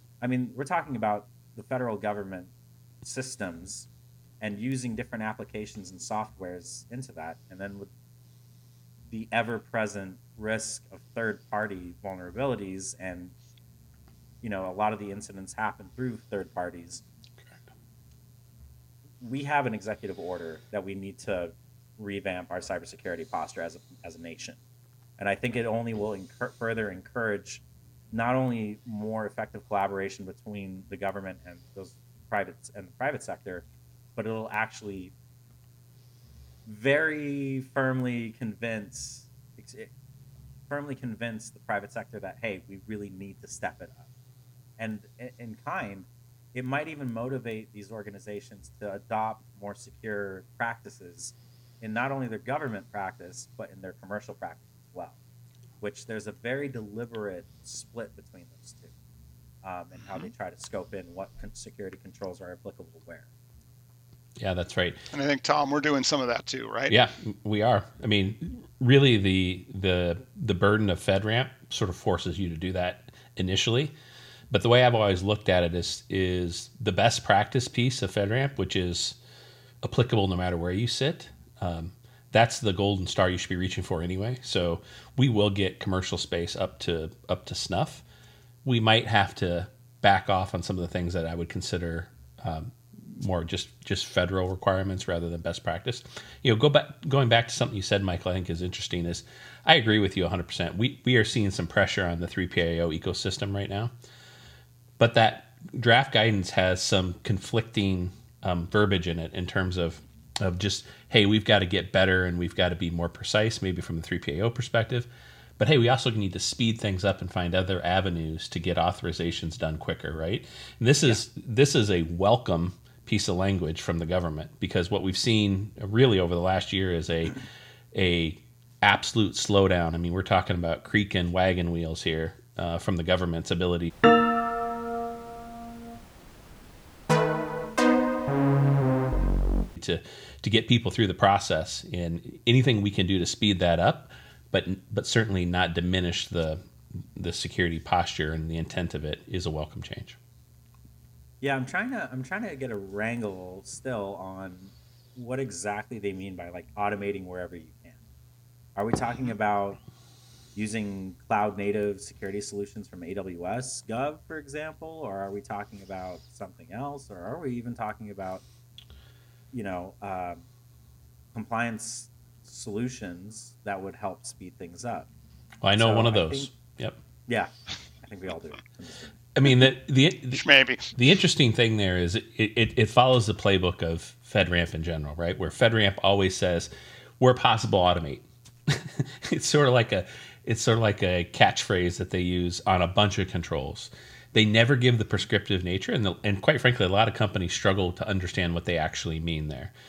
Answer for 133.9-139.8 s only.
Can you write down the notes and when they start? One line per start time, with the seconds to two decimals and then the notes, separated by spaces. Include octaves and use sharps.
134.03 A#3 A#4 E6 A6 F7
137.09 D#3 A3 B4
137.78 B3 D#4 C5
138.28 C#3
138.82 C3
139.12 F#1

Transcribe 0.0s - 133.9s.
I mean, we're talking about the federal government systems and using different applications and softwares into that. And then with the ever present risk of third party vulnerabilities and you know a lot of the incidents happen through third parties. We have an executive order that we need to revamp our cybersecurity posture as a, as a nation. And i think it only will incur- further encourage not only more effective collaboration between the government and those private and the private sector but it'll actually very firmly convince firmly convince the private sector that hey, we really need to step it up. And in kind, it might even motivate these organizations to adopt more secure practices in not only their government practice but in their commercial practice as well. Which there's a very deliberate split between those two, um, and how they Mm-hmm. try to scope in what security controls are applicable where. Yeah, that's right. And I think Tom, we're doing some of that too, right? Yeah, we are. I mean, really, the the the burden of FedRAMP sort of forces you to do that initially. But the way I've always looked at it is is the best practice piece of FedRAMP, which is applicable no matter where you sit. Um, that's the golden star you should be reaching for anyway. So we will get commercial space up to up to snuff. We might have to back off on some of the things that I would consider um, more just just federal requirements rather than best practice. You know, go back going back to something you said, Michael. I think is interesting. Is I agree with you 100. percent We we are seeing some pressure on the 3PAO ecosystem right now, but that draft guidance has some conflicting um, verbiage in it in terms of of just hey, we've got to get better and we've got to be more precise, maybe from the 3PAO perspective. But hey, we also need to speed things up and find other avenues to get authorizations done quicker, right? And this is this is a welcome piece of language from the government because what we've seen really over the last year is a a absolute slowdown. I mean, we're talking about creek and wagon wheels here uh, from the government's ability